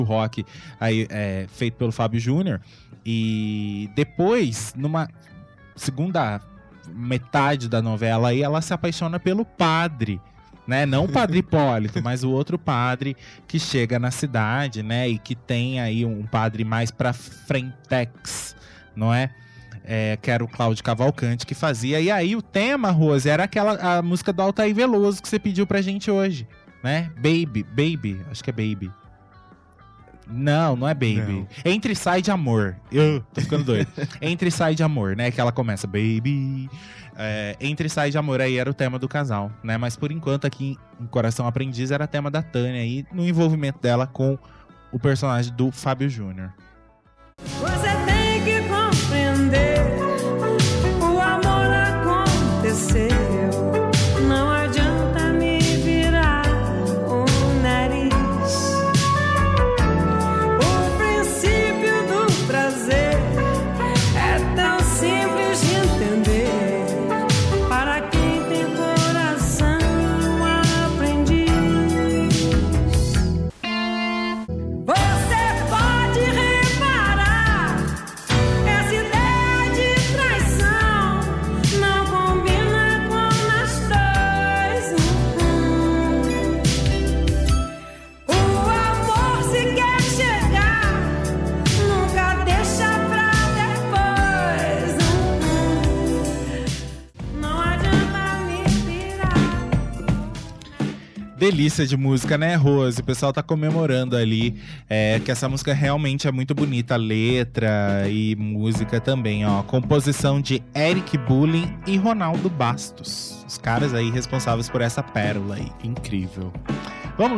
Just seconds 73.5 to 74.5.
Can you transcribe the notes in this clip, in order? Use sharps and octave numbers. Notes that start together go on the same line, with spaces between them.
A3 F4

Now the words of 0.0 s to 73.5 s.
o rock aí, é, feito pelo Fábio Júnior. E depois, numa segunda metade da novela aí, ela se apaixona pelo padre. Né? Não o padre Hipólito, mas o outro padre que chega na cidade, né? E que tem aí um padre mais pra frentex, não é? É, que era o Cláudio Cavalcante que fazia. E aí o tema, Rose, era aquela a música do Altair Veloso que você pediu pra gente hoje, né? Baby, Baby, acho que é Baby. Não, não é Baby. Entre e sai de amor. Eu tô ficando doido. Entre e sai de amor, né? Que ela começa Baby. É, Entre sai de amor aí era o tema do casal, né? Mas por enquanto aqui em Coração Aprendiz era tema da Tânia aí no envolvimento dela com o personagem do Fábio Júnior.